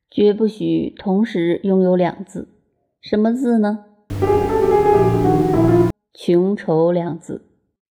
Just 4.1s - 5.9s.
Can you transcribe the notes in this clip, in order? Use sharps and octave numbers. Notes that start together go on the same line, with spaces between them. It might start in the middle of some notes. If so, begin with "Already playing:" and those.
Already playing: G1
G4
G#4
F#2
A4
D3 G4
G#4
G#4
A#1 G4
D#3 F#4
A#1 E4
F4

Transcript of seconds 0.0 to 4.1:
绝不许同时拥有两字，什么字呢？